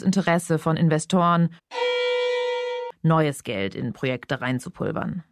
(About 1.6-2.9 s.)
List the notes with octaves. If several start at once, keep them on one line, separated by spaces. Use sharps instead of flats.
A#4 B4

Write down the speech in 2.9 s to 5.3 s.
neues Geld in Projekte reinzupulvern.